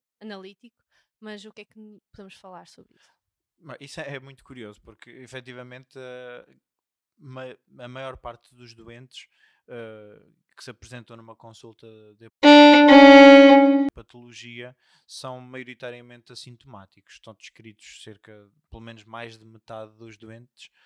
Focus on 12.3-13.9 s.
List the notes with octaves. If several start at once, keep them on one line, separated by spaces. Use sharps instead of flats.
D4
C#4